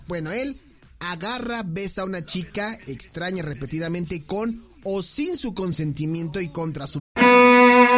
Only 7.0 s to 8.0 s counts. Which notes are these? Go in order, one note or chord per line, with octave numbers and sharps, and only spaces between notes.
B3